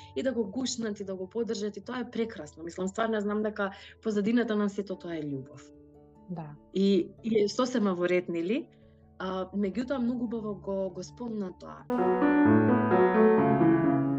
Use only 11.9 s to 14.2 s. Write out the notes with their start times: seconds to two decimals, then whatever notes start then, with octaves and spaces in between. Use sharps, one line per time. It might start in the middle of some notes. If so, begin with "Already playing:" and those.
Already playing: B3
11.98 F#3
12.22 D4
12.45 A2
12.68 B3
12.91 F#3
13.14 A3
13.38 C#2
13.60 E3
13.84 C#3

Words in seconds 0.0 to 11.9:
и да го гушнат и да го поддржат и тоа е прекрасно. Мислам, стварно знам дека позадината на сето тоа е љубов. Да. И, и сосема во ред, нели, А, меѓутоа многу убаво го го спомна тоа.